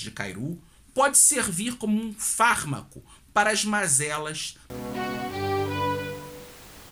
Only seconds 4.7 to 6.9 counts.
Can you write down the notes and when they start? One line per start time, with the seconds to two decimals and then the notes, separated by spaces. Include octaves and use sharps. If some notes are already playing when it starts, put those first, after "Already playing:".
Already playing: C#2 B2
4.94 F#4
5.31 G2 D3 G4
5.68 B4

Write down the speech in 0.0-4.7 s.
de Cairu pode servir como um fármaco para as mazelas